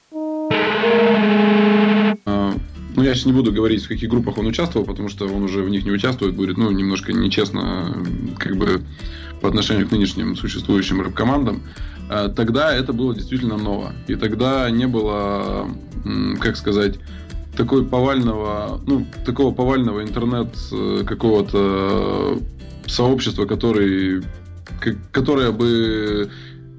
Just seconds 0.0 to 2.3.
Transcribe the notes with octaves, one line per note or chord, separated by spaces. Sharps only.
D#4
G#3 A3
A#4
G#4